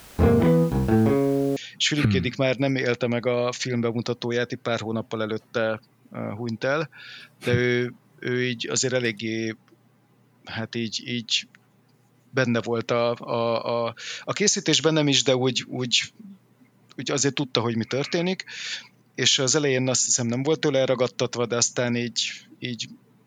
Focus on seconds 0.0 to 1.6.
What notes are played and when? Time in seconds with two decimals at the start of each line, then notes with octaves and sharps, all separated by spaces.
0.19 F2 G#2 C3 A#3
0.40 E3 G3 B3
0.72 C2
0.88 A2
1.06 C#3